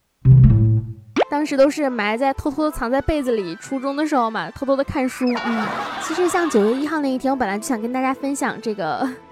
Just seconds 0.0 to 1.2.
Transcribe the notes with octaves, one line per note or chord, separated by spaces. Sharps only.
C3
E3
C3
A3
A2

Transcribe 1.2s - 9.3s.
当时都是埋在偷偷的藏在被子里，初中的时候嘛，偷偷的看书。嗯，其实像九月一号那一天，我本来就想跟大家分享这个